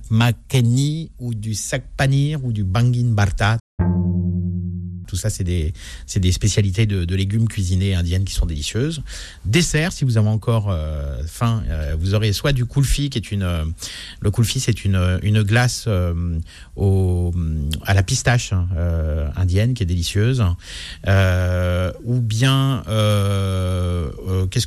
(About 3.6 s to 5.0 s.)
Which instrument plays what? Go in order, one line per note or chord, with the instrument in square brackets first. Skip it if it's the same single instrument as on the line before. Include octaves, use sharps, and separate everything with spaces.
[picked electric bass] F#2 F3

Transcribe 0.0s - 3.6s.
makhani ou du sac panir ou du bangin barta